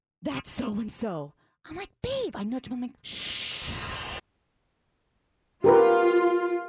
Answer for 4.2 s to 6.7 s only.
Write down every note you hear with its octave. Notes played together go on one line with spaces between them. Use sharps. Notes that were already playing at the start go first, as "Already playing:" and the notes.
F4 G4 A#4 B4